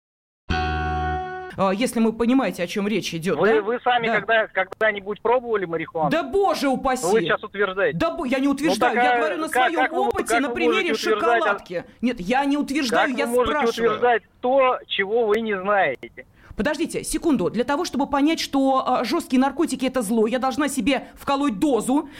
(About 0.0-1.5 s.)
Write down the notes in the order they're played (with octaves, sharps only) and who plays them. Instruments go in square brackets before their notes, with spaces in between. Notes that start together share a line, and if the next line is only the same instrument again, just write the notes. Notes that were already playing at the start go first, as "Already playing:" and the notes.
[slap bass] D#2 [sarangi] F#4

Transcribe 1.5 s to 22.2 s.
если мы понимаете, о чем речь идет. Вы, да? вы сами да. когда, когда-нибудь пробовали марихуану? Да боже упаси! Вы сейчас утверждаете. Да я не утверждаю. Ну, я говорю на своем как, опыте, как на примере шоколадки. Нет, я не утверждаю, как я вы можете спрашиваю. утверждать то, чего вы не знаете? Подождите, секунду. Для того, чтобы понять, что э, жесткие наркотики это зло, я должна себе вколоть дозу,